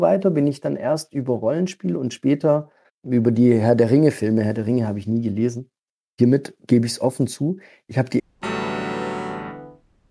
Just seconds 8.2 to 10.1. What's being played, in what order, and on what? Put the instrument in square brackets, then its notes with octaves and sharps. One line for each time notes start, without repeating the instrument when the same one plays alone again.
[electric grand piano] A1 G3 A3 [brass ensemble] D3 E3 B3 [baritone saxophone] F#3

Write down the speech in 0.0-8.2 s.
weiter bin ich dann erst über Rollenspiel und später über die Herr der Ringe-Filme. Herr der Ringe habe ich nie gelesen. Hiermit gebe ich es offen zu. Ich habe die